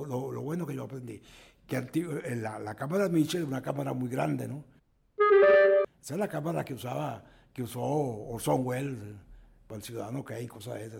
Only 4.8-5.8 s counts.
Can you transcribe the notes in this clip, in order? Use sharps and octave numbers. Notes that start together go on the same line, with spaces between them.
G#4
G4
D5